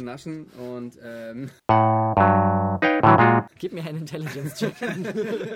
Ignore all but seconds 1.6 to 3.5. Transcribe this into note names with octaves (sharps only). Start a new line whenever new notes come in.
A2 F#5
G2 F#3
D#4 B4 C#5 F5 G5
A2 D3 E3 F#3
A#2 G#3 F4 F#4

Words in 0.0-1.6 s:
naschen und ähm,